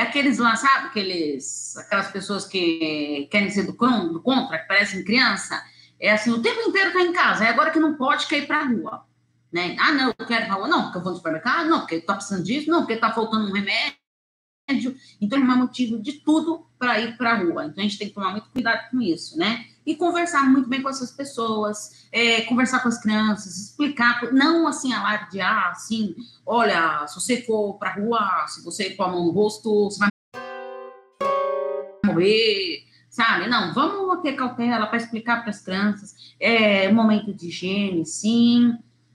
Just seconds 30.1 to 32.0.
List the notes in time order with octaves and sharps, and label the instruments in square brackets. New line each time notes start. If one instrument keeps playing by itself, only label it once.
[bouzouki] B3 G4 C5
[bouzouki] G3 D#4 G#4 [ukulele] C#5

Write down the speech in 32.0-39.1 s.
morrer, sabe? Não, vamos ter cautela para explicar para as crianças, é momento de higiene, sim,